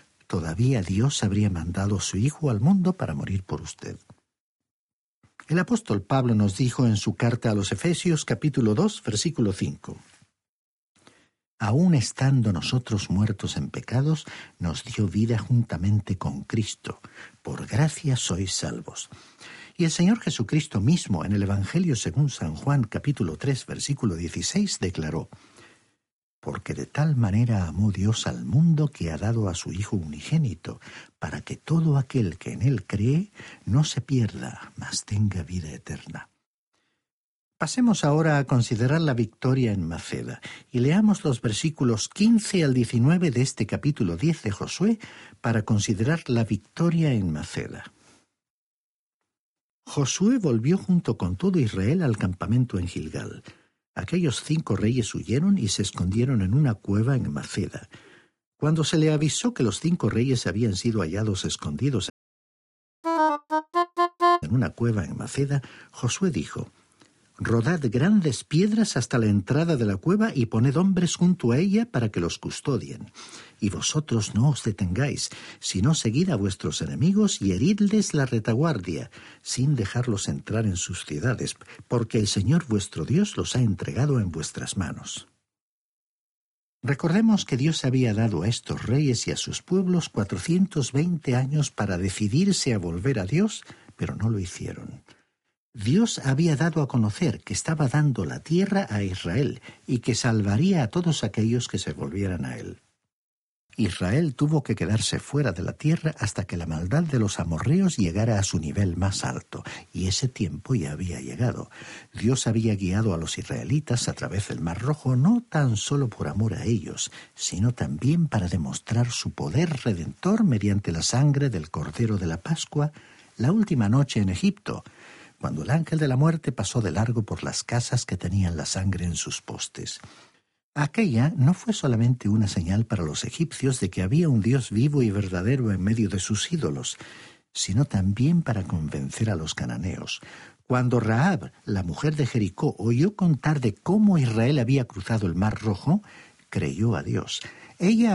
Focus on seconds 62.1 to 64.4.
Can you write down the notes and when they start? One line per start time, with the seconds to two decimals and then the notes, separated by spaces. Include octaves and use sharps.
63.05 E4
63.17 D#4
63.28 D4
63.51 D#4
63.75 F4
63.98 F4
64.21 F4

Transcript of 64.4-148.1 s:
en una cueva en Maceda, Josué dijo, Rodad grandes piedras hasta la entrada de la cueva y poned hombres junto a ella para que los custodien. Y vosotros no os detengáis, sino seguid a vuestros enemigos y heridles la retaguardia, sin dejarlos entrar en sus ciudades, porque el Señor vuestro Dios los ha entregado en vuestras manos. Recordemos que Dios había dado a estos reyes y a sus pueblos cuatrocientos veinte años para decidirse a volver a Dios, pero no lo hicieron. Dios había dado a conocer que estaba dando la tierra a Israel y que salvaría a todos aquellos que se volvieran a él. Israel tuvo que quedarse fuera de la tierra hasta que la maldad de los amorreos llegara a su nivel más alto, y ese tiempo ya había llegado. Dios había guiado a los israelitas a través del Mar Rojo no tan solo por amor a ellos, sino también para demostrar su poder redentor mediante la sangre del Cordero de la Pascua la última noche en Egipto, cuando el ángel de la muerte pasó de largo por las casas que tenían la sangre en sus postes. Aquella no fue solamente una señal para los egipcios de que había un Dios vivo y verdadero en medio de sus ídolos, sino también para convencer a los cananeos. Cuando Raab, la mujer de Jericó, oyó contar de cómo Israel había cruzado el Mar Rojo, creyó a Dios. Ella